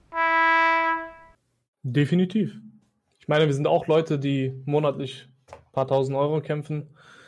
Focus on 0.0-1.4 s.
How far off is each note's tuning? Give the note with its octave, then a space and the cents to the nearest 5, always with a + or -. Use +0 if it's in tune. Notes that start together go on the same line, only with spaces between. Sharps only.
E4 -5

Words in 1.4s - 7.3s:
Definitiv. Ich meine, wir sind auch Leute, die monatlich ein paar tausend Euro kämpfen